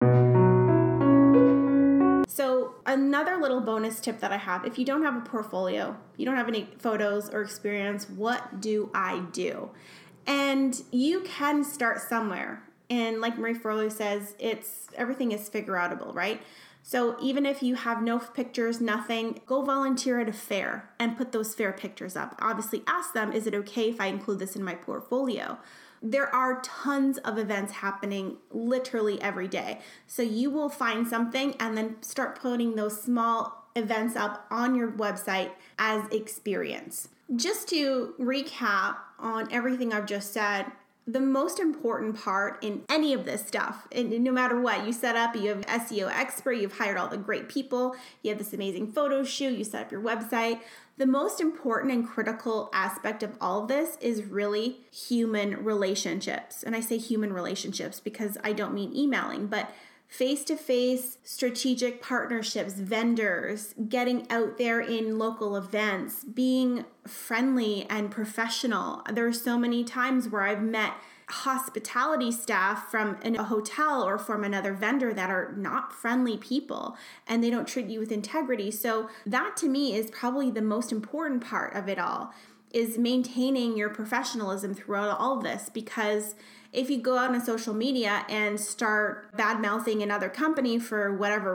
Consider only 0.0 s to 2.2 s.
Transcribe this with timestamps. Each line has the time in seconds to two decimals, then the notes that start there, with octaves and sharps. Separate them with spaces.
0.01 B2
0.34 F#3
0.68 E4
1.01 C#4
1.34 B4
1.67 C#4
2.00 F#4